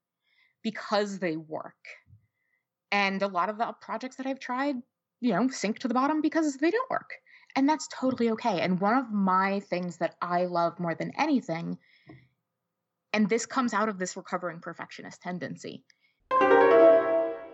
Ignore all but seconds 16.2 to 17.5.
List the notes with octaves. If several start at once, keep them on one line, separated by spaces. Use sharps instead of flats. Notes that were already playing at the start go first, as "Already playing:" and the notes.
C5
G4
A#4
C#5
E4